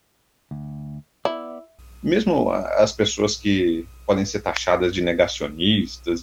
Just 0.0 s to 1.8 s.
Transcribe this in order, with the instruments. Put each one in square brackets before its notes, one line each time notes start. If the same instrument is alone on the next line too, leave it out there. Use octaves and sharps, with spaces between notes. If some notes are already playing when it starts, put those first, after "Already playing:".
[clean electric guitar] D2
[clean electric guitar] B3 D5 [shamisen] E4